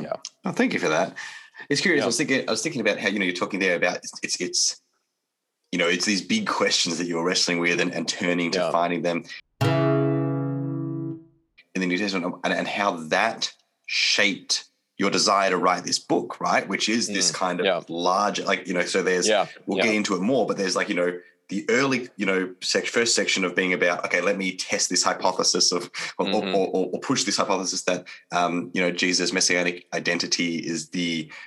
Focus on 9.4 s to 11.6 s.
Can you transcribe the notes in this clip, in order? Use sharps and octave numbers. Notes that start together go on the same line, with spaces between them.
C#3 E3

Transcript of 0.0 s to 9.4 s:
yeah. Oh, thank you for that. It's curious. Yeah. I was thinking. I was thinking about how you know you're talking there about it's it's, it's you know it's these big questions that you're wrestling with and, and turning to yeah. finding them